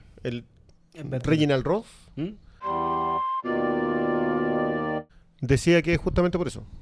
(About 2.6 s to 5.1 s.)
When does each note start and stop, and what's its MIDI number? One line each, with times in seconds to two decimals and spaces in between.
2.62 3.17 40
2.62 3.17 55
2.62 3.39 84
3.45 4.98 39
3.45 4.94 47
3.45 4.98 51
3.45 4.76 65
3.45 4.98 74